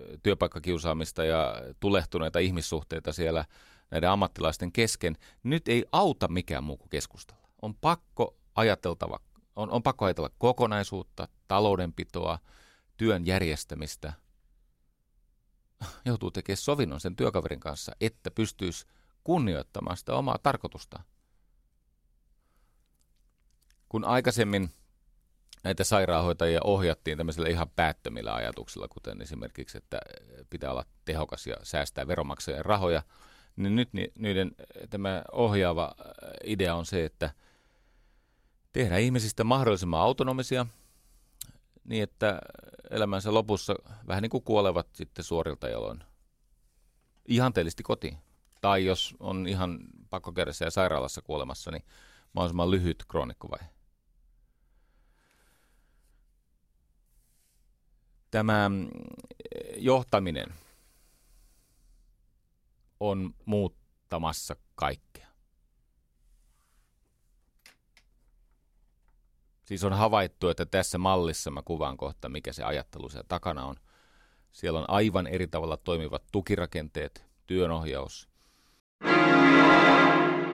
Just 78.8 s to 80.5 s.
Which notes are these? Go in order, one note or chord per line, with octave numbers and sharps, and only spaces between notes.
D#3 F3 G#3 C#4 E4 F4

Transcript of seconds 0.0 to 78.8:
työpaikkakiusaamista ja tulehtuneita ihmissuhteita siellä näiden ammattilaisten kesken. Nyt ei auta mikään muu kuin keskustella. On pakko ajateltava, on, on pakko ajatella kokonaisuutta, taloudenpitoa, työn järjestämistä. Joutuu tekemään sovinnon sen työkaverin kanssa, että pystyisi kunnioittamaan sitä omaa tarkoitusta. Kun aikaisemmin näitä sairaanhoitajia ohjattiin tämmöisillä ihan päättömillä ajatuksilla, kuten esimerkiksi, että pitää olla tehokas ja säästää veromaksajien rahoja, niin nyt niiden tämä ohjaava idea on se, että tehdään ihmisistä mahdollisimman autonomisia niin, että elämänsä lopussa vähän niin kuin kuolevat sitten suorilta jaloin ihanteellisesti kotiin. Tai jos on ihan pakkokädessä ja sairaalassa kuolemassa, niin mahdollisimman lyhyt kroonikkovaihe. Tämä mm, johtaminen on muuttamassa kaikkea. Siis on havaittu, että tässä mallissa mä kuvaan kohta, mikä se ajattelu siellä takana on. Siellä on aivan eri tavalla toimivat tukirakenteet, työnohjaus,